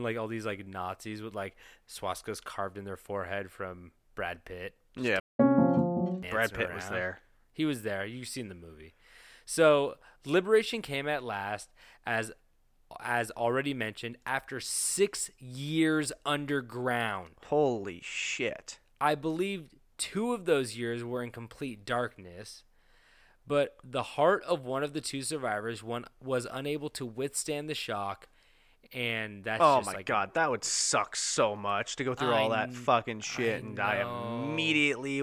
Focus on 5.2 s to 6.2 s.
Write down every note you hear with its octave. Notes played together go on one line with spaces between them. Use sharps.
C3 C#4
F3
F3
F#3